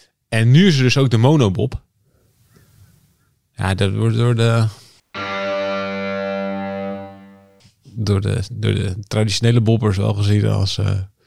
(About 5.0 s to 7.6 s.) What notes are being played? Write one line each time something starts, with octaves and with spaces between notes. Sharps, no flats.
G2 G3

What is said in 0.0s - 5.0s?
En nu is er dus ook de monobob. Ja, dat wordt door de,